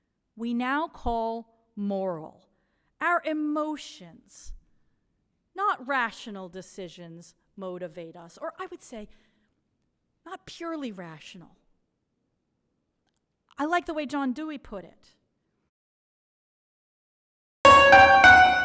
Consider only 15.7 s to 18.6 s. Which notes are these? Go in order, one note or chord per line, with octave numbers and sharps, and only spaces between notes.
C#5
G5
F#5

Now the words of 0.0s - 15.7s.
we now call moral. Our emotions, not rational decisions, motivate us, or I would say, not purely rational. I like the way John Dewey put it,